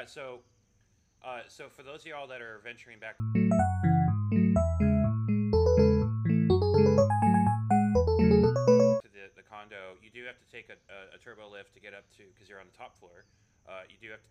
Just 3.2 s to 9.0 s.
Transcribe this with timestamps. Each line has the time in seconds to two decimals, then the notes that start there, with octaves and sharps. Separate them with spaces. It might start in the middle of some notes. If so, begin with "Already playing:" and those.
Already playing: A2
3.35 F#3 A3
3.51 E5
3.59 F#2 F#5
3.83 C#3 E3
4.08 G#2
4.32 F#3 A3
4.56 E2 E5
4.80 C#3 G#3
5.04 A2
5.28 G#3
5.53 E2 A4
5.66 B4
5.77 C#3 G#3 A4
6.02 A2
6.25 E3 A3
6.50 F#2 F#4
6.62 G#4
6.74 C#3 A4
6.78 G#3
6.86 B4
6.98 G#2 C#5
7.10 G#5
7.22 A3 G#5
7.26 F#3
7.34 G#5
7.47 A2 G#5
7.70 G#3 F#5
7.95 E2 B4
8.07 A4
8.19 C#3 F#3 A3 A4
8.31 G#4
8.43 B2 A4
8.56 C#5
8.67 A3 B4
8.80 C#5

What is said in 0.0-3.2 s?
So, uh, so for those of y'all that are venturing back